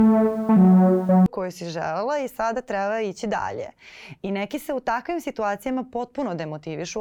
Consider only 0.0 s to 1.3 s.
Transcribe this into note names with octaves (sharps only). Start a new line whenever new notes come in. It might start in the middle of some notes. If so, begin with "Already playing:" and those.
Already playing: A3
A3
F#3
F#3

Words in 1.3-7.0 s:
koju si želela i sada treba ići dalje. I neki se u takvim situacijama potpuno demotivišu,